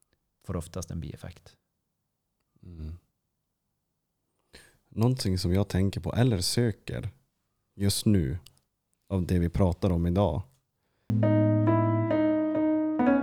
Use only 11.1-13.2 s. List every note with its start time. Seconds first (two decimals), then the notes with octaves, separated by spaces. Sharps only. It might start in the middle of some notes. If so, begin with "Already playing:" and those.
Already playing: A2 G#3 B3
11.23 D#4
11.67 E4
12.11 D#4
12.55 D#4
12.99 B3
13.06 C#4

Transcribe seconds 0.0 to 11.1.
får oftast en bieffekt. Mm. Någonting som jag tänker på eller söker just nu av det vi pratar om idag.